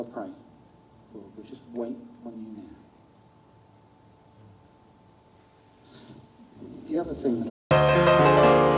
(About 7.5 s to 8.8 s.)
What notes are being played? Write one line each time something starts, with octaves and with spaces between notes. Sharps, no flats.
D2 C5 D#5
C5 D#5
F3
C5 D#5
D3
G#4 C5
D5
A#3 G#4 C5